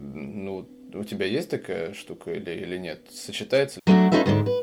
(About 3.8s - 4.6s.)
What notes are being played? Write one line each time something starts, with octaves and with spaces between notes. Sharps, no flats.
F#3 A3 D4 F#4
C#4 D#4 F4 A4 B4 E5
D2 G#2 D3 D4
B4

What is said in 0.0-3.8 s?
ну, у тебя есть такая штука или, или нет? Сочетается